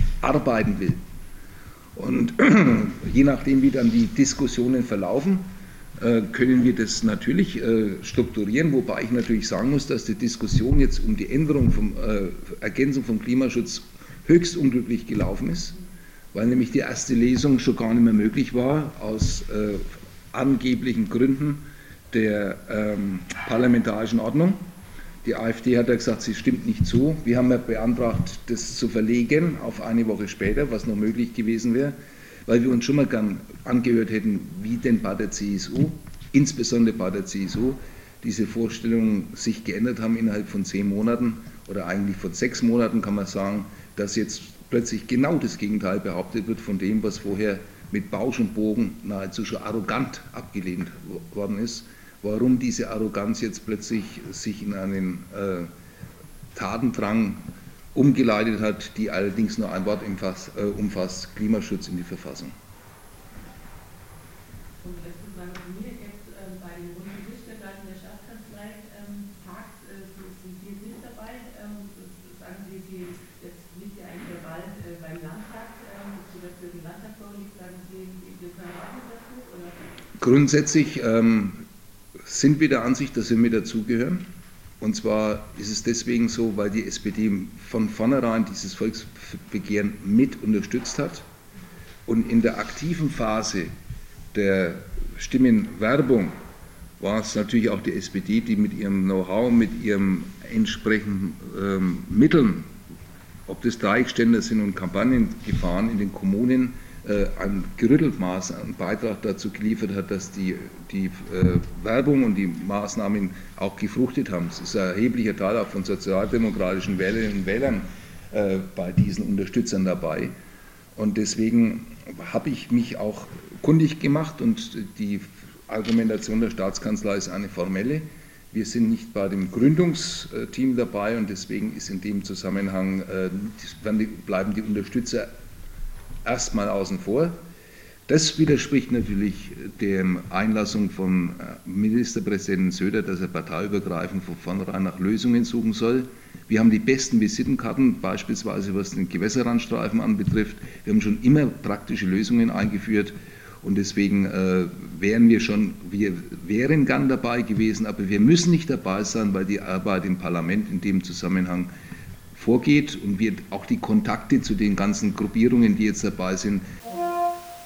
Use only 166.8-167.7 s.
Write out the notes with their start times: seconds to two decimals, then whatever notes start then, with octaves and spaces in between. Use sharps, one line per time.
166.82 A#3
166.88 F#3
166.94 F4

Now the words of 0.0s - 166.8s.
arbeiten will. Und je nachdem, wie dann die Diskussionen verlaufen, äh, können wir das natürlich äh, strukturieren, wobei ich natürlich sagen muss, dass die Diskussion jetzt um die Änderung vom äh, Ergänzung vom Klimaschutz höchst unglücklich gelaufen ist weil nämlich die erste Lesung schon gar nicht mehr möglich war, aus äh, angeblichen Gründen der ähm, parlamentarischen Ordnung. Die AfD hat ja gesagt, sie stimmt nicht zu. Wir haben ja beantragt, das zu verlegen auf eine Woche später, was noch möglich gewesen wäre, weil wir uns schon mal gern angehört hätten, wie denn bei der CSU, insbesondere bei der CSU, diese Vorstellungen sich geändert haben innerhalb von zehn Monaten oder eigentlich von sechs Monaten kann man sagen, dass jetzt plötzlich genau das Gegenteil behauptet wird von dem, was vorher mit Bausch und Bogen nahezu schon arrogant abgelehnt worden ist. Warum diese Arroganz jetzt plötzlich sich in einen äh, Tatendrang umgeleitet hat, die allerdings nur ein Wort umfasst, äh, umfasst Klimaschutz in die Verfassung. Grundsätzlich ähm, sind wir der Ansicht, dass wir mit dazugehören. Und zwar ist es deswegen so, weil die SPD von vornherein dieses Volksbegehren mit unterstützt hat und in der aktiven Phase der Stimmenwerbung war es natürlich auch die SPD, die mit ihrem Know-how, mit ihren entsprechenden ähm, Mitteln ob das Dreieckständer sind und Kampagnen gefahren in den Kommunen, äh, ein gerüttelt Maß an Beitrag dazu geliefert hat, dass die, die äh, Werbung und die Maßnahmen auch gefruchtet haben. Es ist ein erheblicher Teil auch von sozialdemokratischen Wählerinnen und Wählern äh, bei diesen Unterstützern dabei. Und deswegen habe ich mich auch kundig gemacht und die Argumentation der Staatskanzlei ist eine formelle. Wir sind nicht bei dem Gründungsteam dabei und deswegen ist in dem Zusammenhang äh, bleiben die Unterstützer erstmal außen vor. Das widerspricht natürlich der Einlassung von äh, Ministerpräsident Söder, dass er parteiübergreifend von vornherein nach Lösungen suchen soll. Wir haben die besten Visitenkarten, beispielsweise was den Gewässerrandstreifen anbetrifft. Wir haben schon immer praktische Lösungen eingeführt und deswegen äh, wären wir schon, wir wären gern dabei gewesen, aber wir müssen nicht dabei sein, weil die Arbeit im Parlament in dem Zusammenhang vorgeht und wir auch die Kontakte zu den ganzen Gruppierungen, die jetzt dabei sind,